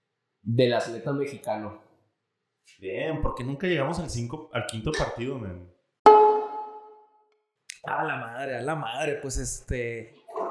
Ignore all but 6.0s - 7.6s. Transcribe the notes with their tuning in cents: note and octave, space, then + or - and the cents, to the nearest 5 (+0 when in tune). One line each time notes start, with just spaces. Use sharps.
G#4 +40